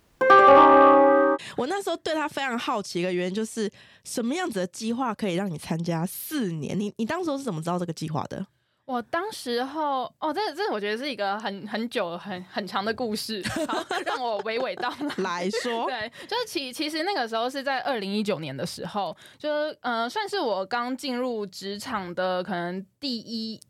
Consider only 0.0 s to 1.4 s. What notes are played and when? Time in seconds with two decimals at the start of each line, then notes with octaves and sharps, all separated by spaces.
0.21 C5
0.30 G4
0.39 D5
0.47 C#4
0.56 D#4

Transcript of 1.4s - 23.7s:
我那时候对他非常好奇，一个原因就是什么样子的计划可以让你参加四年？你你当时是怎么知道这个计划的？我当时候哦，这这我觉得是一个很很久很很长的故事， 好让我娓娓道来说。对，就是其其实那个时候是在二零一九年的时候，就呃算是我刚进入职场的可能第一。